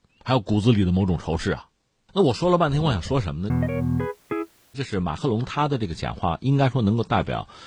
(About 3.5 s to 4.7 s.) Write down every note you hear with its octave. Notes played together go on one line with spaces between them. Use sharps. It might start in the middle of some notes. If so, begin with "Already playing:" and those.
Already playing: E2 B2
D#5
A#4 C#5
G#4 B4
E4 G#4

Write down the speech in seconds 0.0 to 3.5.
还有骨子里的某种仇视啊。那我说了半天，我想说什么呢？